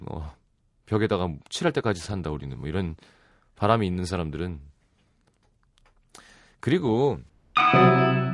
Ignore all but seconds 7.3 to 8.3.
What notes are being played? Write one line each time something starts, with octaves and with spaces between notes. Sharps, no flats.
E4 F#5 D#6
C3 F#3 A6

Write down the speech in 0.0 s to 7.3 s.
뭐 벽에다가 칠할 때까지 산다 우리는 뭐 이런 바람이 있는 사람들은 그리고